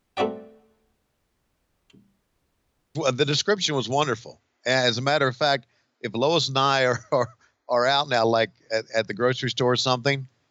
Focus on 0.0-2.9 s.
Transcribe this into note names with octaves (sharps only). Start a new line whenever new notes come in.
A3 C4 F#4 D5 G5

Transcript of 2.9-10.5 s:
the description was wonderful. As a matter of fact, if Lois and I are are, are out now, like at, at the grocery store or something,